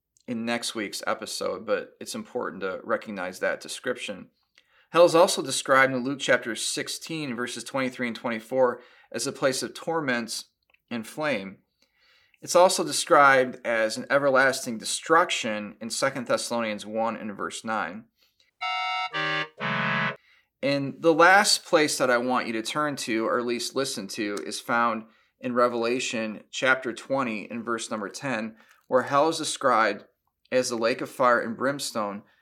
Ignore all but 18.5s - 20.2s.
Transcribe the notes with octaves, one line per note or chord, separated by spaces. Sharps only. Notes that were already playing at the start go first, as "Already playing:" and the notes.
F5 F#5 A#5 E6
D#3 D#4 G4 C#5 D5
C#3 E3 F#3 G#3 A3